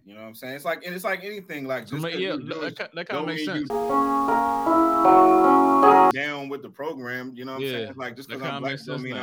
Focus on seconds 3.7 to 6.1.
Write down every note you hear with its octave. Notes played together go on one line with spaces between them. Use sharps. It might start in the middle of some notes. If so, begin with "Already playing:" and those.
Already playing: A#3 G#4
C#4
A#3 A#4
E4
F#3
C#4
F#3 G#4
A#4